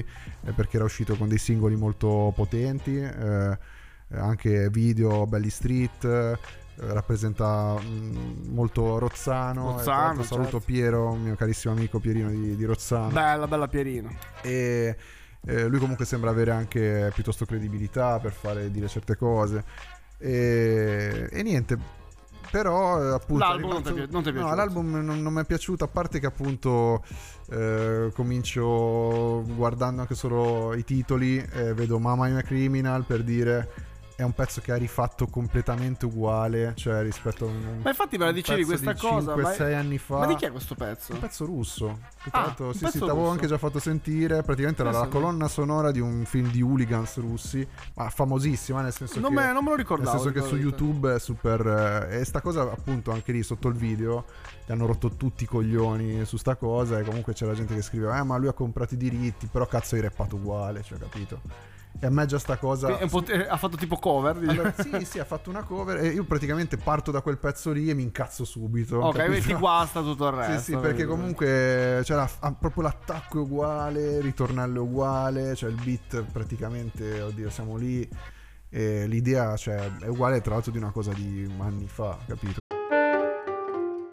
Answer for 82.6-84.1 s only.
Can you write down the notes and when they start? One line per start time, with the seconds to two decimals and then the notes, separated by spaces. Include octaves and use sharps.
82.71 G#4
82.91 D4 A#4
83.13 G4
83.19 G#4
83.47 G4
83.68 G4
83.74 F4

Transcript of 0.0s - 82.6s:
eh, perché era uscito con dei singoli molto potenti eh, eh, anche video belli street eh, rappresenta mm, molto Rozzano. Rozzano, saluto certo. Piero, mio carissimo amico Pierino di, di Rozzano. Bella, bella Pierino. E eh, lui comunque sembra avere anche piuttosto credibilità per fare dire certe cose. E, e niente. Però eh, appunto L'album è non ti è rimasto- non ti è No, piaciuto? l'album non, non mi è piaciuto a parte che appunto eh, comincio guardando anche solo i titoli eh, vedo Mama I'm a Criminal per dire è un pezzo che ha rifatto completamente uguale cioè rispetto a un, Ma infatti me la dicevi questa di cosa. ma- 5-6 anni fa Ma di chi è questo pezzo? un pezzo russo. Che Ah, un sì, sì, t'avevo anche già fatto sentire. Praticamente era la colonna sonora di un film di hooligans russi, ma famosissima, nel senso Non che. me- non me lo ricordavo, Nel senso che su. YouTube è super. eh, e sta cosa, appunto, anche lì sotto il video. Gli hanno rotto tutti i coglioni su sta cosa. E comunque c'era gente che scriveva: Eh, ma lui ha comprato i diritti. Però cazzo hai reppato uguale, cioè, capito? E a me già sta cosa. Ha fatto tipo cover. Allora, sì, sì, ha fatto una cover e io praticamente parto da quel pezzo lì e mi incazzo subito. ok, capito? ti guasta tutto il resto. Sì, sì, perché comunque c'era ha proprio l'attacco è uguale, il ritornello è uguale, cioè il beat praticamente, oddio, siamo lì. E l'idea cioè, è uguale tra l'altro di una cosa di anni fa, capito?